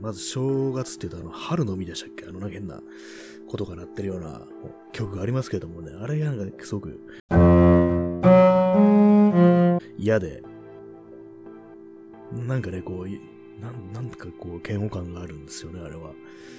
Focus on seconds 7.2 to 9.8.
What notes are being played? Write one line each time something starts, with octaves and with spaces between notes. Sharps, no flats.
F2
F#3
G#3
F3